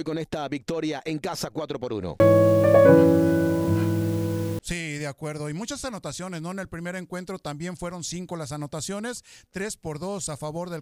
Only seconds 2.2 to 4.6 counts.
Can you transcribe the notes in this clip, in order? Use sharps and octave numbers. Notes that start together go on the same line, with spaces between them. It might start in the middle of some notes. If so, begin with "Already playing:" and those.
Already playing: G#2 E3 C#5
D5
C#5
F#2 E3 B4
G#2 E3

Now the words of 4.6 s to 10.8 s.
Sí, de acuerdo. Y muchas anotaciones, ¿no? En el primer encuentro también fueron cinco las anotaciones, tres por dos a favor del